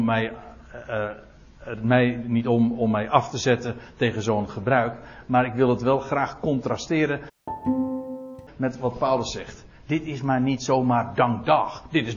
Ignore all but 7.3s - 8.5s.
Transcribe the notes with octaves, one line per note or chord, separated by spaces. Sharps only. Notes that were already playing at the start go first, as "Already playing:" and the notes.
A5
C4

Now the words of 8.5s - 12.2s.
met wat Paulus zegt. Dit is maar niet zomaar dankdag. Dit is